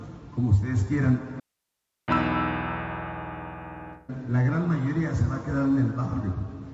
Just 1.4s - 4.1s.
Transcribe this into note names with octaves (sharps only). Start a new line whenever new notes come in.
B1 E2 D#4 B5 E6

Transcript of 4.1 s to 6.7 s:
La gran mayoría se va a quedar en el barrio,